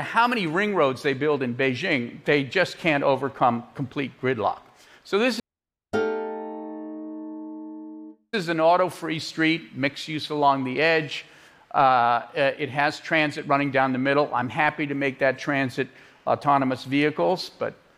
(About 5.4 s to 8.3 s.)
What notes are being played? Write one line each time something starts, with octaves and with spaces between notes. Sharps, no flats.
A3 D#4 G4 F5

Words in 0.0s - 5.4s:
how many ring roads they build in Beijing, they just can't overcome complete gridlock. So, this